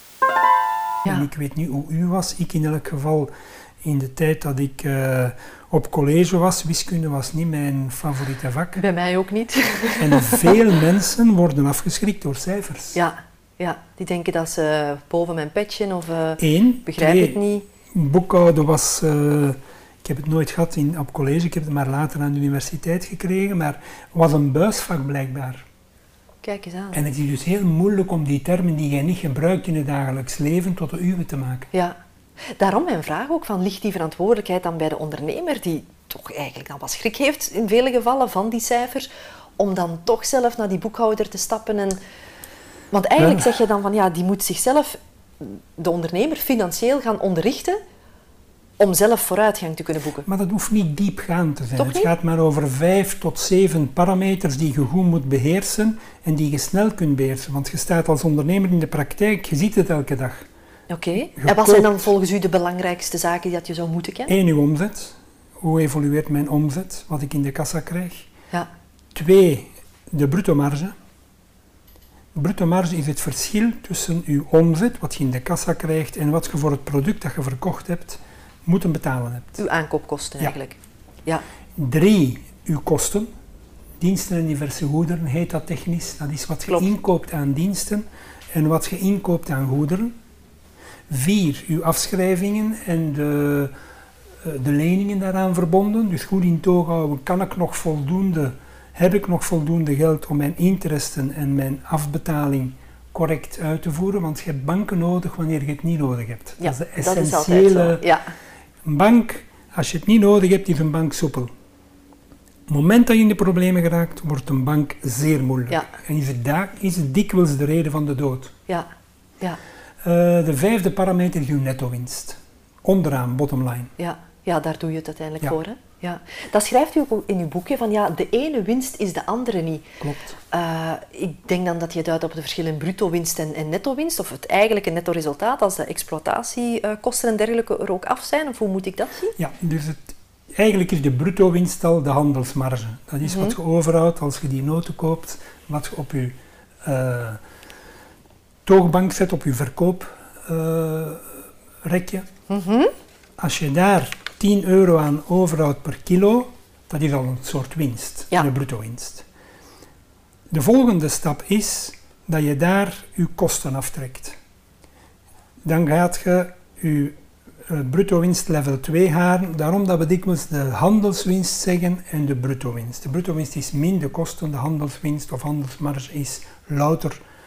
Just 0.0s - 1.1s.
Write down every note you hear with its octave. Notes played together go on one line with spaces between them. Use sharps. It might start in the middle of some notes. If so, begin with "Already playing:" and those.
C5
F5
A5
B5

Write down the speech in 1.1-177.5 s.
Ja. En ik weet niet hoe u was. Ik in elk geval, in de tijd dat ik uh, op college was, wiskunde was niet mijn favoriete vak. Bij mij ook niet. En veel mensen worden afgeschrikt door cijfers. Ja, ja, die denken dat ze boven mijn petje of uh, Eén, begrijp twee, het niet. Boekhouden was... Uh, ik heb het nooit gehad in, op college, ik heb het maar later aan de universiteit gekregen, maar was een buisvak blijkbaar. Kijk eens aan. En het is dus heel moeilijk om die termen die jij niet gebruikt in het dagelijks leven tot de uwe te maken. Ja, daarom mijn vraag ook van, ligt die verantwoordelijkheid dan bij de ondernemer die toch eigenlijk dan wat schrik heeft in vele gevallen van die cijfers, om dan toch zelf naar die boekhouder te stappen en... Want eigenlijk zeg je dan van, ja, die moet zichzelf, de ondernemer, financieel gaan onderrichten om zelf vooruitgang te kunnen boeken. Maar dat hoeft niet diepgaand te zijn. Het gaat maar over vijf tot zeven parameters die je goed moet beheersen en die je snel kunt beheersen. Want je staat als ondernemer in de praktijk, je ziet het elke dag. Oké. En wat zijn dan volgens u de belangrijkste zaken dat je zou moeten kennen? Eén, uw omzet. Hoe evolueert mijn omzet? Wat ik in de kassa krijg. Ja. Twee, de bruto marge. Bruto marge is het verschil tussen uw omzet, wat je in de kassa krijgt, en wat je voor het product dat je verkocht hebt, moeten betalen hebt. Uw aankoopkosten eigenlijk. Ja. Drie, uw kosten. Diensten en diverse goederen heet dat technisch. Dat is wat je Klopt. inkoopt aan diensten en wat je inkoopt aan goederen. Vier, uw afschrijvingen en de, eh, de leningen daaraan verbonden. Dus goed in toog houden, kan ik nog voldoende, heb ik nog voldoende geld om mijn interesten en mijn afbetaling correct uit te voeren? Want je hebt banken nodig wanneer je het niet nodig hebt. ja, dat is de dat is altijd essentiële... Ja. Een bank, als je het niet nodig hebt, is een bank soepel. Op het moment dat je in de problemen geraakt, wordt een bank zeer moeilijk. Ja. En is het, da- is het dikwijls de reden van de dood. Ja. Ja. Eh, de vijfde parameter is uw netto-winst. Onderaan, bottom line. Ja. ja, daar doe je het uiteindelijk Ja. voor. Hè? Ja. Dat schrijft u ook in uw boekje van ja, de ene winst is de andere niet. Klopt. Eh, ik denk dan dat je duidt op het verschil in bruto winst en, en netto winst, of het eigenlijke netto resultaat als de exploitatiekosten en dergelijke er ook af zijn, of hoe moet ik dat zien? Ja, dus het, eigenlijk is de bruto-winst al de handelsmarge. Dat is wat je overhoudt als je die noten koopt, wat je op je eh, toogbank zet, op je verkooprekje. Mhm. Als je daar 10 euro aan overhoudt per kilo, dat is al een soort winst, Ja. de bruto-winst. De volgende stap is dat je daar je kosten aftrekt. Dan gaat je je eh, bruto-winst level 2 halen, daarom dat we dikwijls de handelswinst zeggen en de bruto-winst. De bruto-winst is min de kosten, de handelswinst of handelsmarge is louter